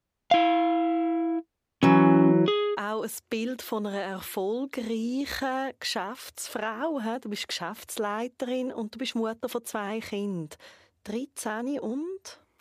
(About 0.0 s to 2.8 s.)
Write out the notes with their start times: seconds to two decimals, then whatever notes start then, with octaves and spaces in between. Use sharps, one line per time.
0.31 E4 F5
1.83 E3 F#3 C#4
2.48 G#4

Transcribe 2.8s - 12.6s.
auch ein Bild von einer erfolgreichen Geschäftsfrau. Du bist Geschäftsleiterin und du bist Mutter von zwei Kindern. 13 und?